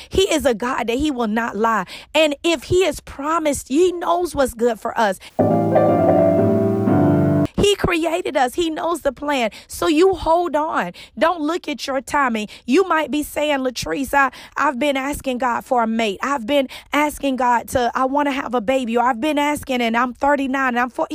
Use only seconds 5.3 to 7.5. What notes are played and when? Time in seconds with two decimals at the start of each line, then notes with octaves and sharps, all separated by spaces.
5.39 A2 E3 G3 D5
5.51 F5
5.71 C5
5.75 D5
5.88 G2 F3 F5
5.98 E5
6.08 D5
6.17 E5
6.38 A2 G3
6.87 G2 D3 F3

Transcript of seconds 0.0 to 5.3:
He is a God that He will not lie. And if He has promised, He knows what's good for us.